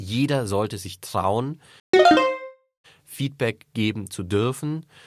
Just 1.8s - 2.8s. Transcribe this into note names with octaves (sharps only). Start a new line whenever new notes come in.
F#4
D#5
F5
D#4
C5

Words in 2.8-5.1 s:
Feedback geben zu dürfen